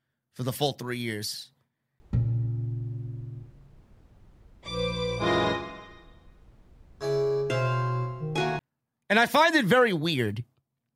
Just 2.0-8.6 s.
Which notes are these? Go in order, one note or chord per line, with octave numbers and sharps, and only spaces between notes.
A#2 C#3
A#1 B4 C5 D6
F#2 E3 G#3 F4 C6 D#6 A#6
C#3 E4 D5
B2 C#4 E4 C5 F5
D#3
A3 A#3 F#4 G#5